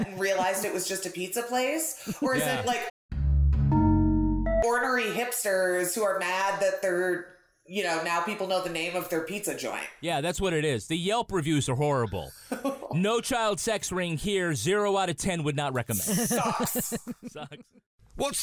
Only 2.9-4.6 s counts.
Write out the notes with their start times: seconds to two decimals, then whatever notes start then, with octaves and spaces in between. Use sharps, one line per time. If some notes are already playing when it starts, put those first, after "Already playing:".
3.12 C#2
3.53 G#2 C#3
3.72 F#1 A3 D#4
4.46 E5